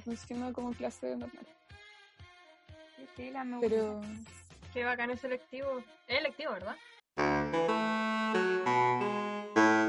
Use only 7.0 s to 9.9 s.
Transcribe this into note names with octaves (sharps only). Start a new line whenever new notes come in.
D2
E3
A3
F#3
B2
G#3
A2